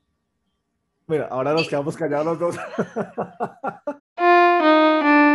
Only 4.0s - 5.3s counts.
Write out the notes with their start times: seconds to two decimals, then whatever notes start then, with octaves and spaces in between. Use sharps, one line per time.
4.20 F4
4.62 D#4
5.03 D4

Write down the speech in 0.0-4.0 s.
Bueno, ahora nos quedamos callados los dos.